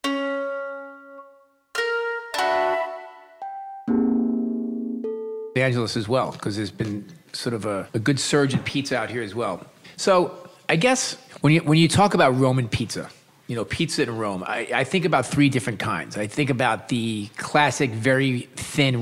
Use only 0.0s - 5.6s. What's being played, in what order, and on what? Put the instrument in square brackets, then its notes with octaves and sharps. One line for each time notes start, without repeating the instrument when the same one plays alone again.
[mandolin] C#4
A#4 F6
[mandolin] D4 F#4 [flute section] E5 B5
[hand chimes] G5
A#3 C4 D#4 G4 G#4
A4